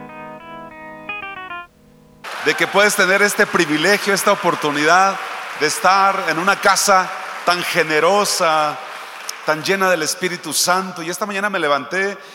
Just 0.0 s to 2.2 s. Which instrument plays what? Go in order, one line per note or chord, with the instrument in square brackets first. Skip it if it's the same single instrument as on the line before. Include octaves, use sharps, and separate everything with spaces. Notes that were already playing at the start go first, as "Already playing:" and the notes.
Already playing: [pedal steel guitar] D#3 G#3 B3
D#4
E4
D#4
G#4
G4
F#4
F4